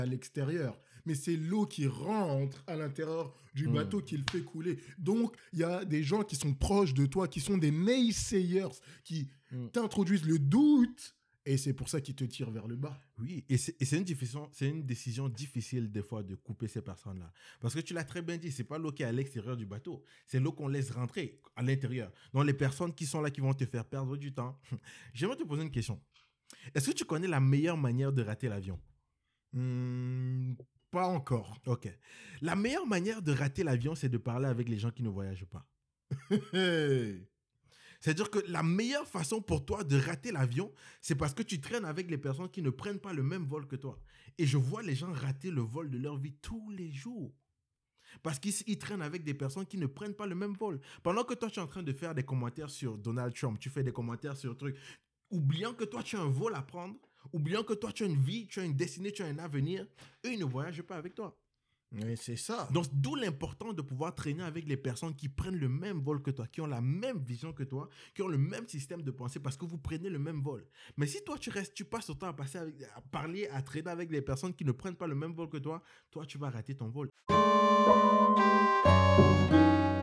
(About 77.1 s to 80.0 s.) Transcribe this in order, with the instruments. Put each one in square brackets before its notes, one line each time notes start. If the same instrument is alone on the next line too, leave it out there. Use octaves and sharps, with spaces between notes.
[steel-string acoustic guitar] G#3 A3 [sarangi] D5 [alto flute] C6
[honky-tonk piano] B4 D#5 B5
[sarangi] G4
[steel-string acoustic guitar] F#2 A#5 [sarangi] C#5 [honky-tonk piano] D5 E5
[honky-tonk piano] B1 D3 G3
[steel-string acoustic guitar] F#2 D#4 [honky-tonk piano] E3 [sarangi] C#4